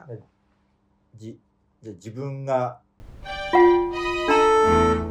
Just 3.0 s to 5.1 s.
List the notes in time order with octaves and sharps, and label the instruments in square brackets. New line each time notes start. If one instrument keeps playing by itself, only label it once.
[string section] D5 G5
[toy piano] F4 F#5
[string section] D#5 B5 D#6
[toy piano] D4 A#5 [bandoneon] A4
[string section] E2 A3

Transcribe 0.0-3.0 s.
う、じ、じゃあ自分が、